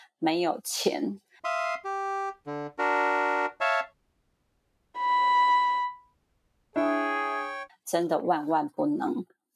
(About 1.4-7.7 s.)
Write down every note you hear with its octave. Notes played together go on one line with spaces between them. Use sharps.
E5 F5 C6 D#6
G4
D3
D4 F#4 A#4
C#5 E5 F5 A5
B5
D4 E4 G#4 C#5 G5